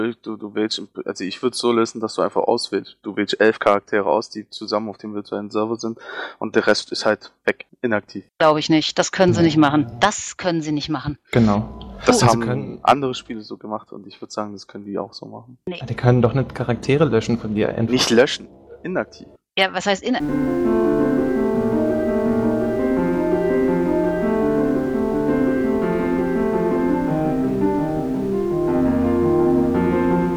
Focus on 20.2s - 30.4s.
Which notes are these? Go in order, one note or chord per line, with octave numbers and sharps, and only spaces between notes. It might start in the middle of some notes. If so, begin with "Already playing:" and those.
Already playing: D3
C4
F4
A3
D3
C4
G4
A3
A#2
D#4
G4
A3
A#2
D#4
G4
C4
F3
D#4
G4
C4
F3
D#4
G4
A3
D3
C4
G4
A3
D3
C4
G4
A3
F3
C4
G4
A3
F3
C4
D4
D#3
C3
G3
D4
D#3
C3
G3
F4
D#3
F2
A#3
F4
D#3
F2
A#3
F3
C4
F3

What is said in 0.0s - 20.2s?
du, du wählst, also ich würde so lösen, dass du einfach auswählst. Du wählst elf Charaktere aus, die zusammen auf dem virtuellen Server sind und der Rest ist halt weg, inaktiv. Glaube ich nicht. Das können sie nicht machen. Das können sie nicht machen. Genau. Das Also haben können- andere Spiele so gemacht und ich würde sagen, das können die auch so machen. Die können doch nicht Charaktere löschen von dir. einfach. Nicht löschen, inaktiv. Ja, was heißt in?